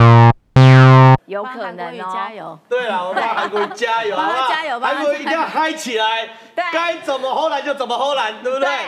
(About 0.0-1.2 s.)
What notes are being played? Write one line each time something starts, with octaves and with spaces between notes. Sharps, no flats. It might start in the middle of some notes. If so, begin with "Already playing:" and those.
Already playing: A#2
C3